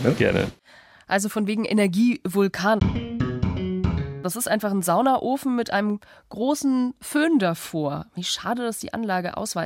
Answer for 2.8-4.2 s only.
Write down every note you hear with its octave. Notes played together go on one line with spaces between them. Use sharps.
F2
A#3
B2
F2
F#3
E2
C#3